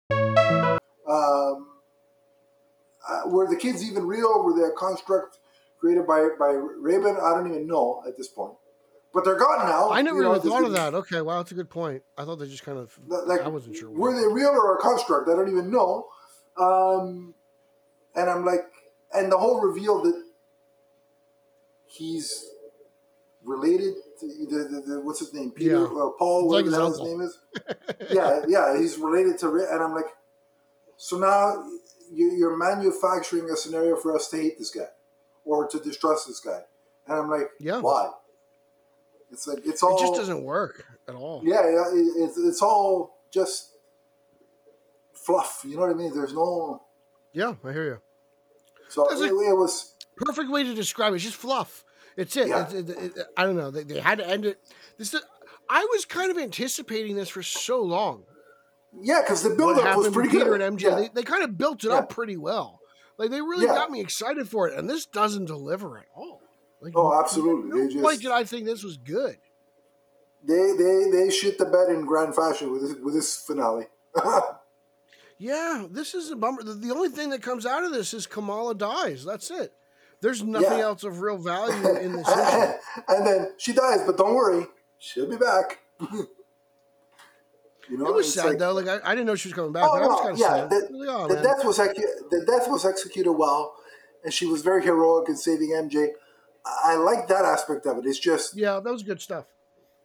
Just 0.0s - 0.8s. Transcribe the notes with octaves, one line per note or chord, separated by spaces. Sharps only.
A2 C#5
E5
E3
B4